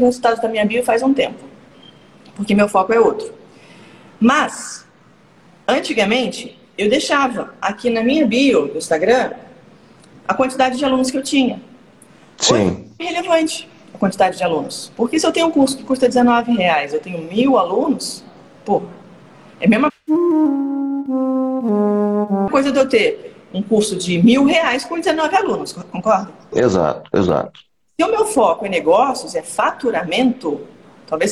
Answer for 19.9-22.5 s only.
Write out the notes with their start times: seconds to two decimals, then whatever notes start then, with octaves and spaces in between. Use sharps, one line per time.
20.08 D#4
20.16 F4
20.31 D#4
20.46 C#4
21.07 C4
21.62 A#3
21.69 G#3
22.29 G3